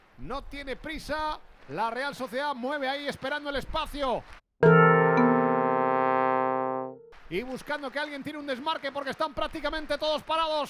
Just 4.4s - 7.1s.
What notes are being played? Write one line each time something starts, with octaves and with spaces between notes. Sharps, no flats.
C3 E3 A4 A#4
B3